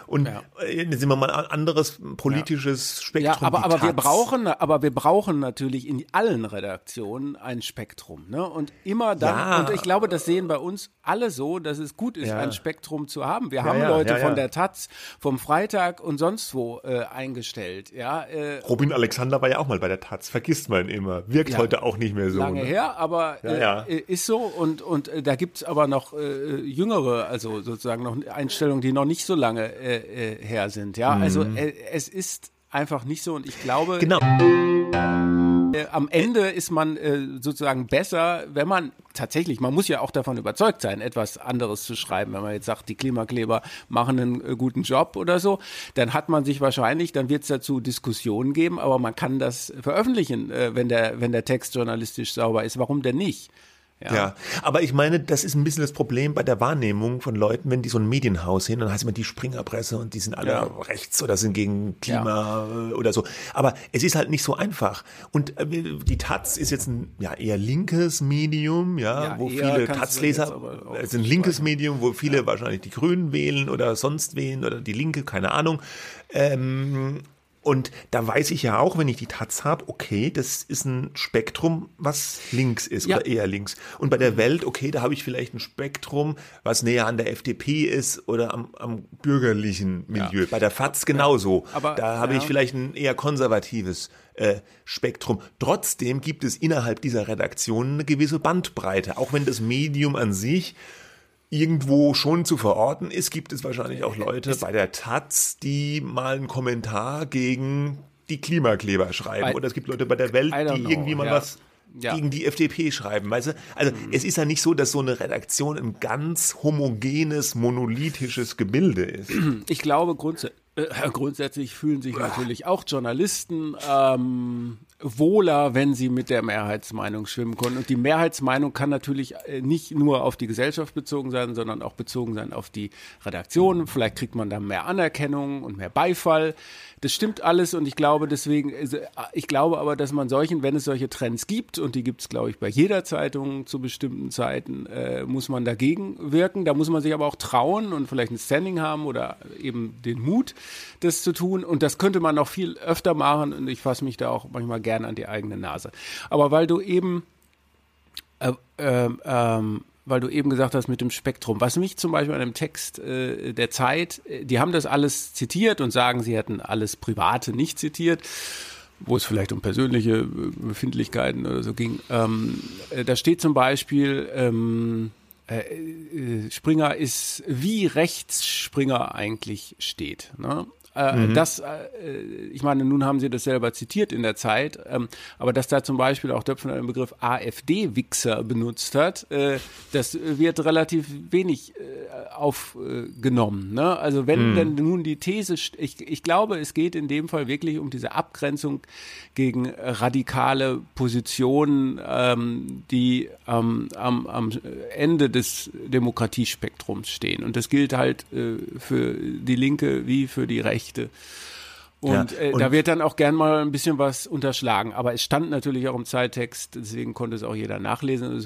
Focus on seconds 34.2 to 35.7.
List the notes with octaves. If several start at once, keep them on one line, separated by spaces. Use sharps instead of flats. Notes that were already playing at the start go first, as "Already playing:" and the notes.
C3
F3
F2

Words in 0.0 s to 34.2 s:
Und ja. Äh, sind wir mal ein anderes politisches ja. Spektrum. Ja, aber, aber wir brauchen, aber wir brauchen natürlich in allen Redaktionen ein Spektrum. Ne? Und immer dann, ja. und ich glaube, das sehen bei uns alle so, dass es gut ist, ein Spektrum zu haben. Wir haben Leute von der Taz, vom Freitag und sonst wo äh, eingestellt. Ja, äh, Robin Alexander war ja auch mal bei der Taz, vergisst man immer. Wirkt heute auch nicht mehr so. Lange ne? her, aber äh, ist so. Und, und äh, da gibt's aber noch äh, jüngere, also sozusagen noch Einstellungen, die die noch nicht so lange äh, äh, her sind. Ja, also, mhm. also äh, es ist einfach nicht so und ich glaube, genau.